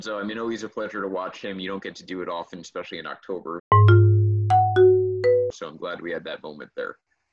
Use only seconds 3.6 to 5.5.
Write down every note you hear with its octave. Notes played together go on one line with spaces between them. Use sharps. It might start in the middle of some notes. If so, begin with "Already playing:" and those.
G#2
F4
F#5
F#4
B4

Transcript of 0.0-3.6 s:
Though I mean, always a pleasure to watch him. You don't get to do it often, especially in October.